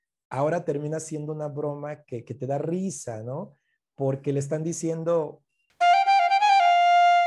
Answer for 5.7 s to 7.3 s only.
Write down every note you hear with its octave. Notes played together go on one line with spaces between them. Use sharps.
F5
G5
G5
F5
G5
G#5
G5
F5